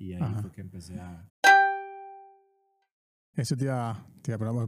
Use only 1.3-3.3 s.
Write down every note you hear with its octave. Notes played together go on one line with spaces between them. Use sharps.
G4 G5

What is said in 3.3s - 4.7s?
Eso te iba, te iba a.